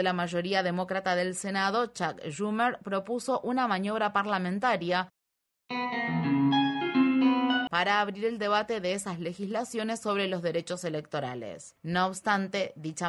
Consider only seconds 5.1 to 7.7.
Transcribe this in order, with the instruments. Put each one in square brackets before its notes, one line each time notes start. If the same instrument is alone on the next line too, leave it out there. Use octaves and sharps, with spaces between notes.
[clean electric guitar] B3
A#3
E2
C#3
G#5
F4
C4
B3
F#5